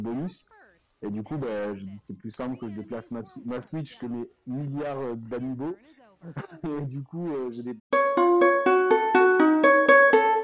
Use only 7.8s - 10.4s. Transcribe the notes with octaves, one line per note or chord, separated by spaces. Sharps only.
C#5
F4
C#5
F#4
A4
F#4
D#4
C#5
C#5
A4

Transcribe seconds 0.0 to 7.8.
bonus. Et du coup, bah, je dis c'est plus simple que je déplace ma, ma Switch que mes milliards d'amiibo. Et du coup, j'ai